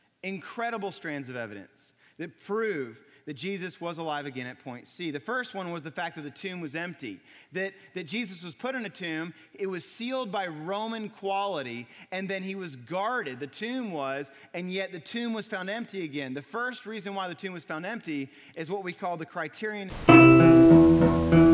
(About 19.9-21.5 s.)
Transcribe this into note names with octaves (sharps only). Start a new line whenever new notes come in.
C3 E4
E3
E2
E2
E3